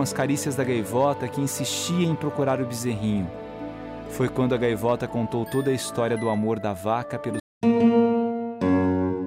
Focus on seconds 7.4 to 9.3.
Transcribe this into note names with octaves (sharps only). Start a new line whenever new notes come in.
A#3
A#3
F#2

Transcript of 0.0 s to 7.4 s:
as carícias da gaivota que insistia em procurar o bezerrinho. Foi quando a gaivota contou toda a história do amor da vaca pelo